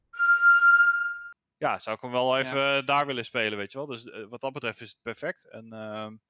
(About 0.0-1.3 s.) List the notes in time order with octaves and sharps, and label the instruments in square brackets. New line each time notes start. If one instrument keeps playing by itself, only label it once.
[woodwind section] F6